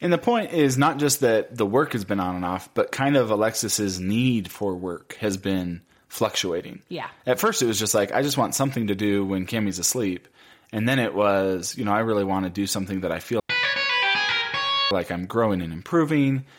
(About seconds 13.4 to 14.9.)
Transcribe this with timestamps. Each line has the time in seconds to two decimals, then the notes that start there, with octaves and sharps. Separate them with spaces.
13.50 B4
13.63 C#5
13.76 C#5
13.89 B4
14.02 G4
14.15 G#4
14.29 A#4
14.54 C#5